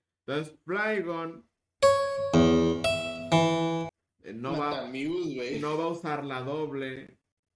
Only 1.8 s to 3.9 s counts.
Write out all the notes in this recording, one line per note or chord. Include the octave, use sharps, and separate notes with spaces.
C#5
E2
E5
E3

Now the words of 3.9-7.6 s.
eh, no va, no va a usar la doble,